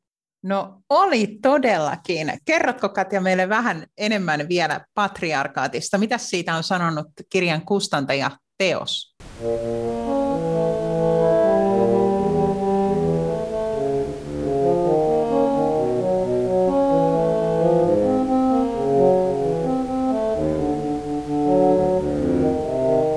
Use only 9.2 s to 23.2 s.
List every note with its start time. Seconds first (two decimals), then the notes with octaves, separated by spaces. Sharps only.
9.37 A#2
9.59 A#2
9.82 A#3
10.06 C#4
10.28 E3
10.51 A3
10.74 E3
10.96 A3
11.19 E4
11.41 G3
11.65 A#2
11.87 G3
12.11 E2
12.33 G3
12.56 G3
12.79 E2
13.02 E3
13.24 A3
13.47 A3
13.70 C#3
13.93 D2
14.15 D2
14.39 C#3
14.61 F3
14.84 D#3
15.06 A#3
15.30 C#4
15.52 D#3
15.75 B2
15.98 F#3
16.21 B2
16.43 F#3
16.67 C#4
16.89 E3
17.12 A3
17.35 E3
17.58 F3
17.81 G#2
18.03 C4
18.26 C4
18.49 A#3
18.72 C#3
18.95 F#3
19.17 C#3
19.40 E3
19.63 C4
19.85 C4
20.08 A3
20.31 D#2
20.54 D3
20.78 D3
21.00 D3
21.23 D3
21.46 F#3
21.69 D2
21.92 D2
22.14 F2
22.36 D#3
22.59 C3
22.83 D#3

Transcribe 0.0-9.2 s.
No oli todellakin. Kerrotko Katja meille vähän enemmän vielä patriarkaatista? Mitä siitä on sanonut kirjan kustantaja Teos?